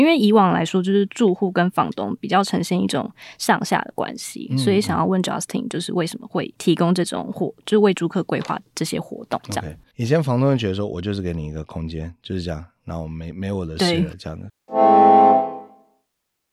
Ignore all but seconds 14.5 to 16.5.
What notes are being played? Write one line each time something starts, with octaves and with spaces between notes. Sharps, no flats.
G#2 E3 A3 C4